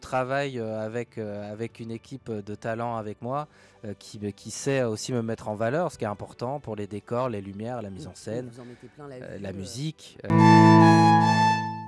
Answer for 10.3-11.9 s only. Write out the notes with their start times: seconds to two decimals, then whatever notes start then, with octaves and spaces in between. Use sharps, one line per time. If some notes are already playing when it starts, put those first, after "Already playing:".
Already playing: A2 E3
10.40 A5
10.81 G#5
11.21 A5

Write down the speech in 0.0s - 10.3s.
travaille euh, avec, euh, avec une équipe de talents avec moi euh, qui, qui sait aussi me mettre en valeur, ce qui est important pour les décors, les lumières, la mise en scène, Vous en mettez plein la vue, la musique